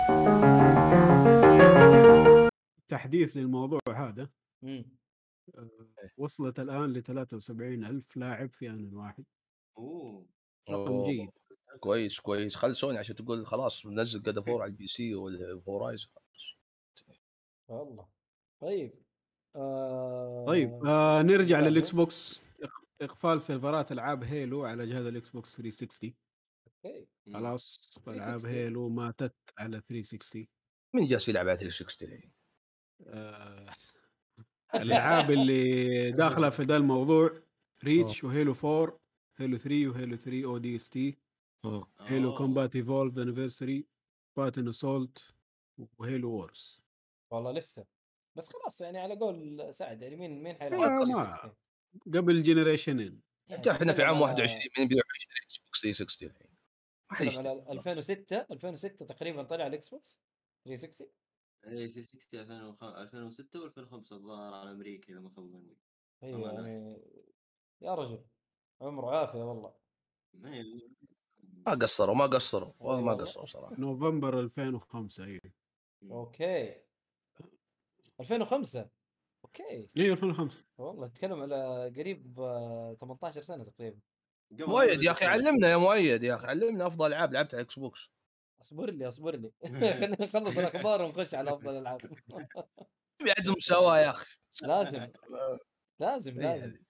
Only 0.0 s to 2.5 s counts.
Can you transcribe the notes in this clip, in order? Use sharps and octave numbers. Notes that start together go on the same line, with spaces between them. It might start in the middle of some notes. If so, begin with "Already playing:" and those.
Already playing: F#5
D#2
G#3
C#3
D#2
D#2
F3
C#3
A#3
D#2
F3 C#5
C#3
A#4
A#3
D#2 A#4
A#3 A#4